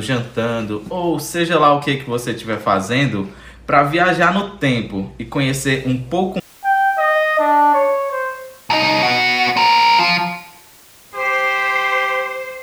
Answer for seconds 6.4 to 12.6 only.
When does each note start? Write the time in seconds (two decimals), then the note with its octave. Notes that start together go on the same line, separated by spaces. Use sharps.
6.64 G5
6.98 D#5
7.40 D4
7.74 C#5
8.12 C5
8.70 C2 D#4
9.03 B3 F#4
9.57 C4 A#4
9.99 F3
11.15 G4 C5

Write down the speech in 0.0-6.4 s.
jantando, ou seja lá o que, que você estiver fazendo, para viajar no tempo e conhecer um pouco